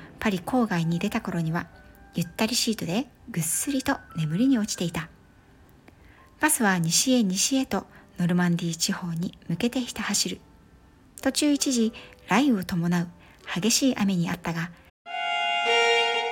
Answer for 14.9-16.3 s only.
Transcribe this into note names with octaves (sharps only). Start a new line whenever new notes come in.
F5 F#5 G#5
A#4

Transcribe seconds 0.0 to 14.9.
パリ郊外に出た頃にはゆったりシートでぐっすりと眠りに落ちていた。バスは西へ西へとノルマンディー地方に向けてひた走る。途中一時雷雨を伴う激しい雨にあったが